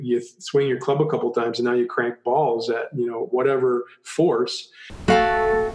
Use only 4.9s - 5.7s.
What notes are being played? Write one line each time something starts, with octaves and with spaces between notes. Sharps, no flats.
A3 F#4 A4 F5 G5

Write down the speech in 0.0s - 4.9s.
you swing your club a couple times and now you crank balls at you know whatever force